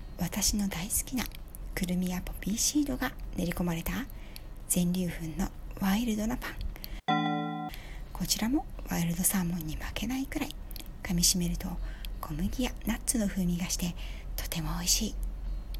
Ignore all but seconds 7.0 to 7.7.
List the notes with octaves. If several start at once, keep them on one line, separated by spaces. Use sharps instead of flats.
E3 A3 D4 F#5
F#5